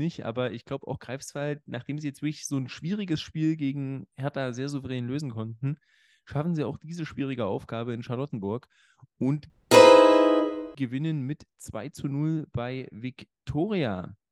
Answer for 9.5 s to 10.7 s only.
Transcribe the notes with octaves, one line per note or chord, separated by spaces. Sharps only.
D#4 E4 G#4 B4 C5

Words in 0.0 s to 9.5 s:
nicht, aber ich glaube auch Greifswald, nachdem sie jetzt wirklich so ein schwieriges Spiel gegen Hertha sehr souverän lösen konnten, schaffen sie auch diese schwierige Aufgabe in Charlottenburg und